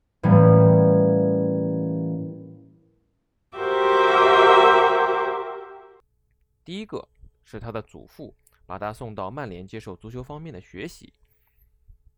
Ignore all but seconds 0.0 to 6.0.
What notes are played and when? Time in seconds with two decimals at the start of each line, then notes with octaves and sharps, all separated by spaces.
0.23 A2 E3 G3 A#3 C#4
3.58 F#4 G4 A#4 C5 E5 D6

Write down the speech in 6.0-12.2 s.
第一个是他的祖父把他送到曼联接受足球方面的学习。